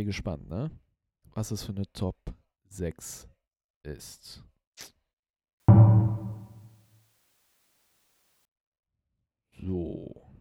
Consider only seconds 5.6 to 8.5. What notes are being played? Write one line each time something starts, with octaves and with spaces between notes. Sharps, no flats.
A2 G3